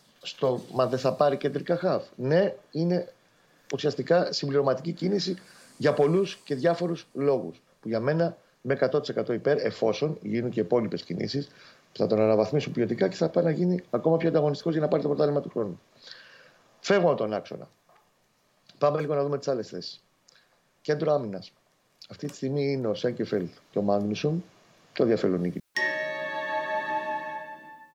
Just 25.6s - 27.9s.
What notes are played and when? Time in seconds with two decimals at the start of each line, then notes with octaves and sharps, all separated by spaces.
25.77 C#5 D#5 A5 A#6